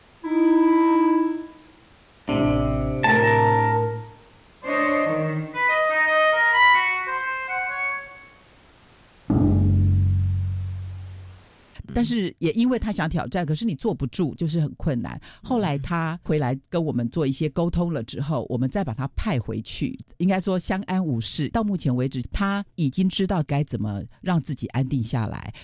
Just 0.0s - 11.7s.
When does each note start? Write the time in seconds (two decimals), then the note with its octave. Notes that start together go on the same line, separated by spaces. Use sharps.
0.24 D#4 E4
2.29 A1 C3 D4
3.04 A2 A#4 A5
4.62 D4 C5 C#5 D#5
5.04 D#3
5.54 B4
5.69 D#5
5.90 D#4
6.07 D#5
6.32 A#4
6.53 B5
6.74 F#4
7.08 C5
7.48 F#5
7.70 C#5
9.30 F#1 G#3 D4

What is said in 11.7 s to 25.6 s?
但是也因为他想挑战，可是你坐不住，就是很困难。后来他回来跟我们做一些沟通了之后，我们再把他派回去，应该说相安无事。到目前为止，他已经知道该怎么让自己安定下来。